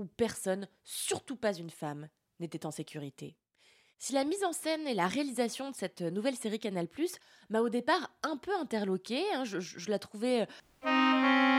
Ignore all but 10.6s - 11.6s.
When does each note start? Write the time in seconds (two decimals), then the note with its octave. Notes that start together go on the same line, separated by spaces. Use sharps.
10.85 C4 D#4
11.22 C#4